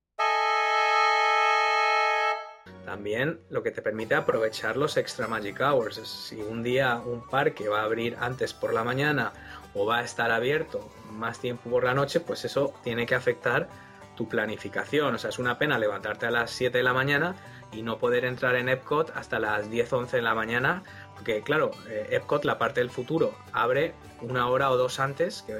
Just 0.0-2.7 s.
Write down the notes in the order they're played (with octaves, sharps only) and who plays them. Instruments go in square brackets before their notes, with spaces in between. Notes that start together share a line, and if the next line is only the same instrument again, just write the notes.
[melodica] A4 D#5 E5 G#5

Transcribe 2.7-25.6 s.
También lo que te permite aprovechar los extra magic hours. Si un día un parque va a abrir antes por la mañana o va a estar abierto más tiempo por la noche, pues eso tiene que afectar tu planificación. O sea, es una pena levantarte a las 7 de la mañana y no poder entrar en Epcot hasta las 10, 11 de la mañana. Porque claro, eh, Epcot, la parte del futuro, abre una hora o dos antes que